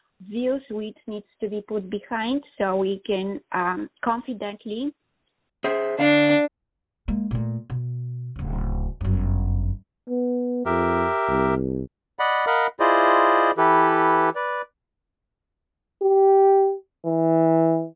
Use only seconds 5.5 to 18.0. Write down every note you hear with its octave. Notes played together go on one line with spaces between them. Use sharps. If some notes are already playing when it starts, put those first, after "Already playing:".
G#4 C5 E5
D3 D4 F5
G#3 A#3
A#2 A3
B2
D1 C#3
G1 F#2
B3
F2 G4 A#4 E5
C2
D5 D#5 F#5 B5
A#4 D#5 F5 F#5 B5
E4 F4 G#4 C5 D5 D#5
E3 E4 G4 A4 B4
B4 D5
G4
E3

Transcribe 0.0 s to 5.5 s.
views which needs to be put behind so we can um, confidently